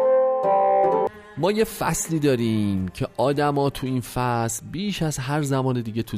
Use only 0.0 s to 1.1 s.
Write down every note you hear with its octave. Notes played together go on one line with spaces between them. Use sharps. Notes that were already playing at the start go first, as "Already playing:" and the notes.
Already playing: A3 C4 A4 C5
G3 G4
G3 G4
A3 A4